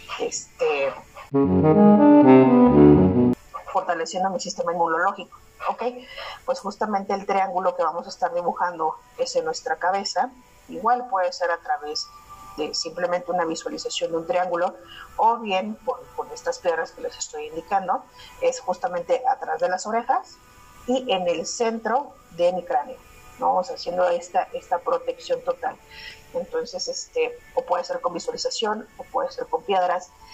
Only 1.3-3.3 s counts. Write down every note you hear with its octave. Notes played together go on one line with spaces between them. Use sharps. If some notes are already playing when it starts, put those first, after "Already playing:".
C#3
F#2
D#3
G#3
D4
C3
B3
D2
F#2
B2